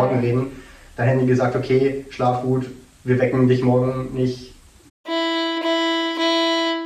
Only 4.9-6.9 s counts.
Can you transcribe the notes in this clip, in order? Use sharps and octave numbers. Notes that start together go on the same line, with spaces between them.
E4
E4
E4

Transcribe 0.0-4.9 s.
morgen reden. Dann hätten die gesagt, okay, schlaf gut, wir wecken dich morgen nicht,